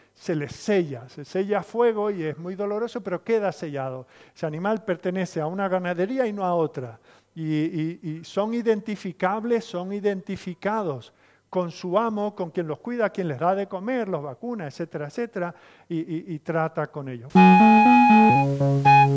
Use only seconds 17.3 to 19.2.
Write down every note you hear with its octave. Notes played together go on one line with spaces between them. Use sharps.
F#3 G#5
A3
B3
A3
B2
C#3
C#3
C#3 G#5